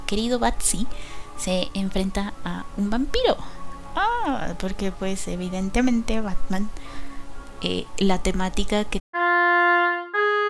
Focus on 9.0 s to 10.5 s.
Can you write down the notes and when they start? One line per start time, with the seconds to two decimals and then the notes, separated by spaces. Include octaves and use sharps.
9.14 F4
10.14 G#4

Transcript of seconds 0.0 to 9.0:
querido Batsy se enfrenta a un vampiro. Ah, porque pues evidentemente Batman, eh, la temática que